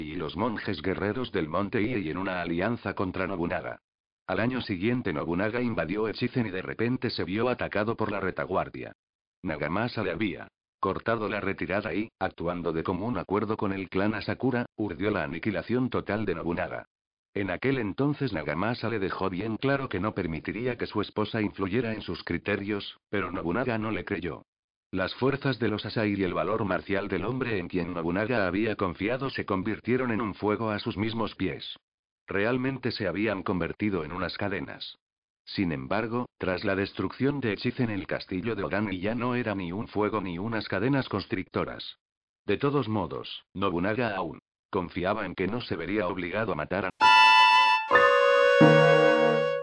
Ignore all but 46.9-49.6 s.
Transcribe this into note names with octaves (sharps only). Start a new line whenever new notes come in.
A5 B5 F6
B4 C#5 C6 D#6 A6
D#3 A#3